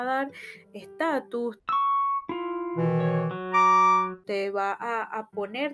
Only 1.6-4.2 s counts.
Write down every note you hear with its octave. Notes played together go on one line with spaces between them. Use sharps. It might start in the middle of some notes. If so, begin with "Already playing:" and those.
C#6 E6
E4 F4
B2 D#3 E3
C#5
F#3
A#5 D6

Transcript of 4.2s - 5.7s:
te va a, poner